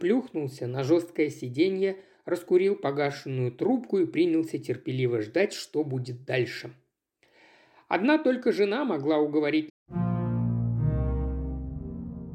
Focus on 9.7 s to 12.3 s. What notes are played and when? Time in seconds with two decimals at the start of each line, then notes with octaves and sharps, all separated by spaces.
9.91 A#1 A#2 F3
10.77 C2 C3 D#3
11.63 F1 D#2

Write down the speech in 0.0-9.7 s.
плюхнулся на жесткое сиденье, раскурил погашенную трубку и принялся терпеливо ждать, что будет дальше. Одна только жена могла уговорить